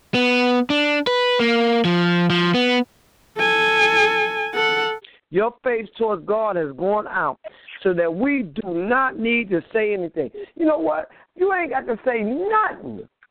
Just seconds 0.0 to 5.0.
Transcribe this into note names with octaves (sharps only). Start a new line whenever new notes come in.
B3
D4
B4
A#3
F3
F3
B3
A4 G#5
A4 F#5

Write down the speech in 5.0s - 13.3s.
your faith towards God has gone out, so that we do not need to say anything. You know what? You ain't got to say nothing.